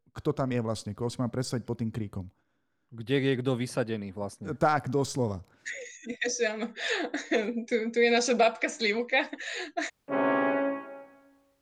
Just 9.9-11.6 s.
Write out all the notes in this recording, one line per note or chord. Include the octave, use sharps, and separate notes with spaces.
D2 C3 E3 G#3 C#4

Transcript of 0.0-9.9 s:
kto tam je vlastne, koho si mám predstaviť pod tým kríkom? Kde je kto vysadený vlastne. Tak, doslova. Vieš, áno. Tu, tu je naša babka Slivka.